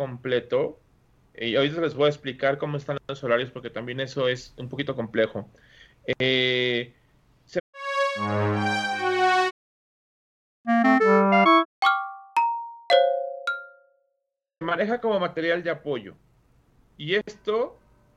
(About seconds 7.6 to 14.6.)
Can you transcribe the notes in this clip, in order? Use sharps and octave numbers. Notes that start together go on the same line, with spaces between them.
C#5
G#2
G5
F#4
A#3
A3 C4
G3 A4
F5
E4 C#6
G5 C#6 D6 F6
A#5
C5 C#5 F5
F6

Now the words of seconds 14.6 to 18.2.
maneja como material de apoyo. Y esto